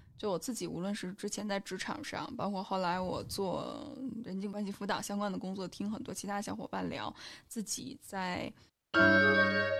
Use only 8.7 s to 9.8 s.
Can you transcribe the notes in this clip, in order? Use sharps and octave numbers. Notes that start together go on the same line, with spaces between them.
G2 E4 C#5 F6 G6
G#4
D#5